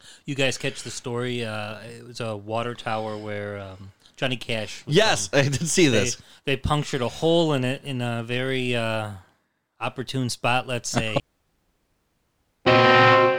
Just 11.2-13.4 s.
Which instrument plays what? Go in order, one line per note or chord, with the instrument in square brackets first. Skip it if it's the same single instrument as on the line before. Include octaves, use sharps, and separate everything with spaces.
[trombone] C4 [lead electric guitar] F#4 D#5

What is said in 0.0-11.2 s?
You guys catch the story? Uh, it was a water tower where um, Johnny Cash. was yes, I did see from. They, this. they punctured a hole in it in a very uh, opportune spot, let's say.